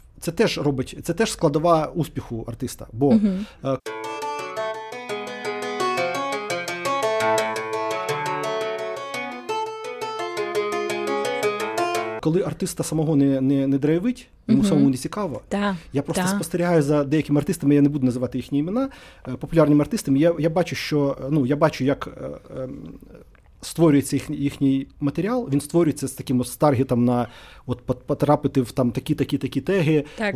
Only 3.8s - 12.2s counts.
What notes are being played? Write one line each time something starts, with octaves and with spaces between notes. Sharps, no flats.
A2
D4
D4
F#3
A3
A3
B3
G#3
B3
G#3
B3
F#4
F3
C#4
G#3
F3
F3
C#4
A3
A2
A2
A2
A3
F#3
D3
F#3
A3
F#3
A3
C#4
B3
F4
A4
A4
B3
A4
F4
G#3
G#3
F4
G#3
C#4
B3
G#3
A2
F4
A2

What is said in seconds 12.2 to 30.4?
коли артиста самого не не, не драйвить, йому uh-huh. самому не цікаво. Да. Я просто да. спостерігаю за деякими артистами, я не буду називати їхні імена, популярними артистами. Я я бачу, що ну я бачу, як створюється їх, їхній матеріал, він створюється з таким з таргетом на от потрапити в там такі, такі, теги, так.